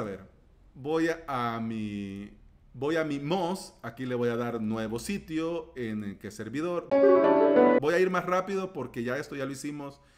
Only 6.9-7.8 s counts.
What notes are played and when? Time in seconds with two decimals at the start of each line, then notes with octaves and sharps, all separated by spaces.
6.91 C#4
7.03 G4
7.08 F#4
7.15 E4
7.23 D4 G4
7.40 A4
7.56 B3 B4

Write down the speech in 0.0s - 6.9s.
a ver. Voy a mi Voy a mi MOS, aquí le voy a dar nuevo sitio, en qué servidor.